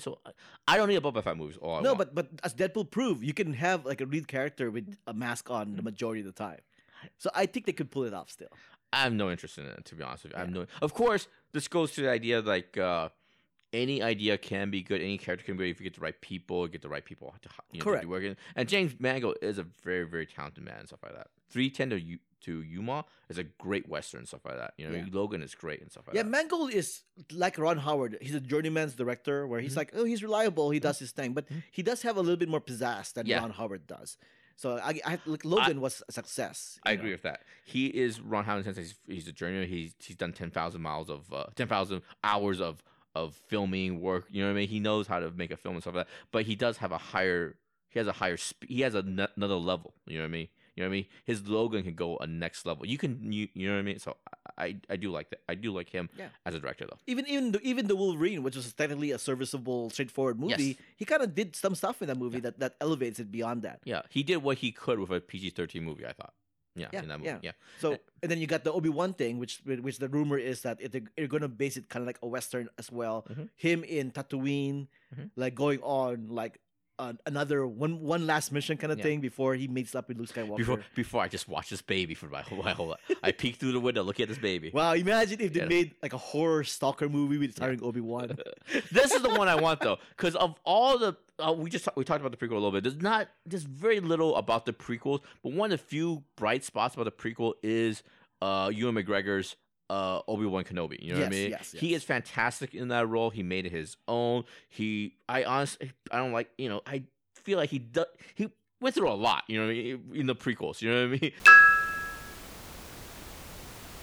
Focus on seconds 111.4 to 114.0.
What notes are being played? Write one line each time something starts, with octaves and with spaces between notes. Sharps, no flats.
E6 G#6 E7